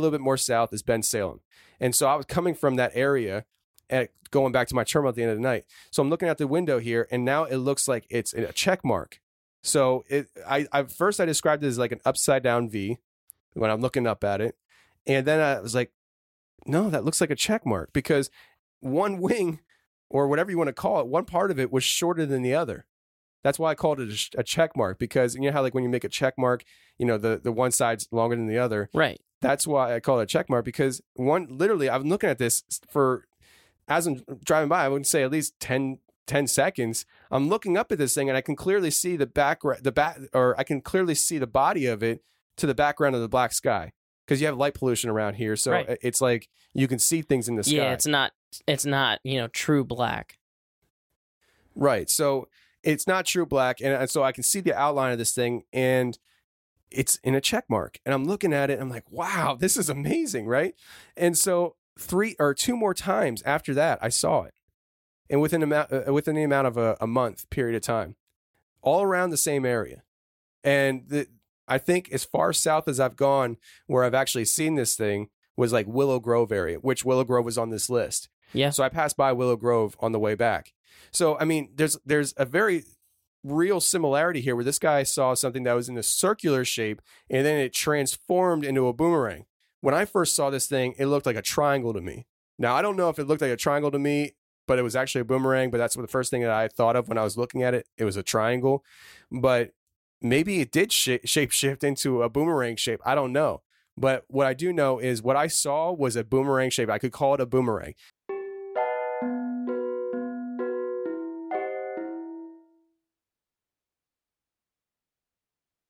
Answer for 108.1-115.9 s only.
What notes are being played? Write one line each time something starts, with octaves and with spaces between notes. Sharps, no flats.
G4
B4 D#5 F#5 A5
B3
F#4 B4
B3
F#4 B4
E4
G4 C5 D#5 F#5
E4